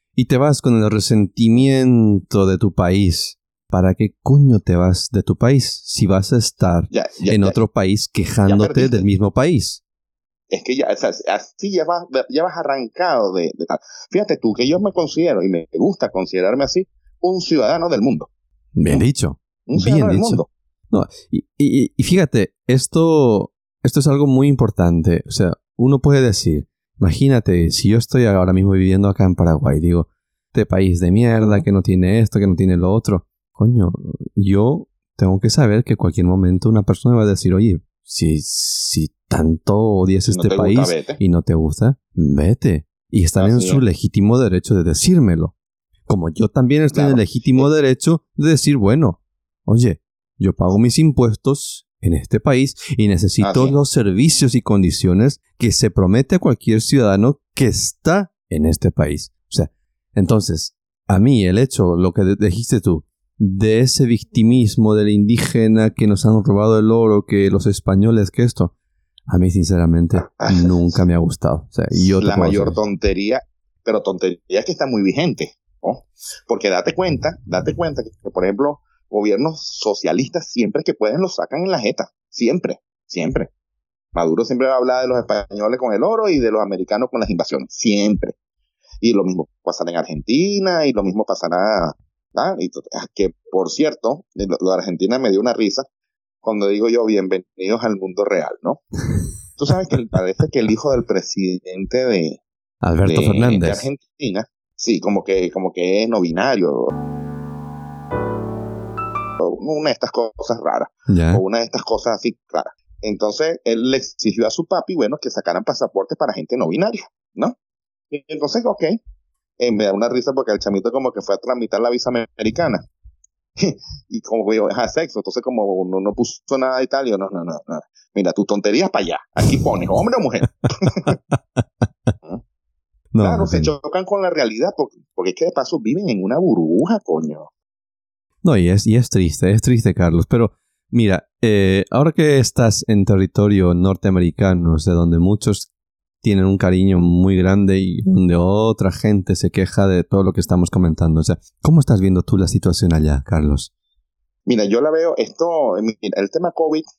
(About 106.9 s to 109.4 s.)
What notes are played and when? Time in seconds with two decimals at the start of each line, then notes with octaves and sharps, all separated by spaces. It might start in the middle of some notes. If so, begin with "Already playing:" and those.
Already playing: D2 D3 B3 D4
108.11 A1 A2 F#3 A3 D4 B4
108.97 E6
109.15 D6